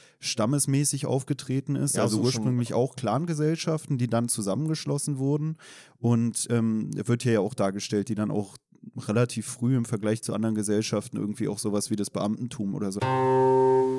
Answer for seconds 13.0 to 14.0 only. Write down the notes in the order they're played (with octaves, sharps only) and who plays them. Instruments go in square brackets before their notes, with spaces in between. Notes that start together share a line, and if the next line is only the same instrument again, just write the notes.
[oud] C3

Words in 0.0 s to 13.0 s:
stammesmäßig aufgetreten ist. Ja, also ursprünglich auch Clangesellschaften, die dann zusammengeschlossen wurden. Und ähm, wird hier ja auch dargestellt, die dann auch relativ früh im Vergleich zu anderen Gesellschaften irgendwie auch sowas wie das Beamtentum oder so